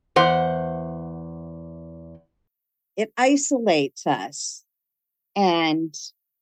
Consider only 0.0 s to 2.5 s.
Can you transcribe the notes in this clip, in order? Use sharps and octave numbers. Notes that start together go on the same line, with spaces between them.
E2 C5 F#5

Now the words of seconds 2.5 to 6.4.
it isolates us. And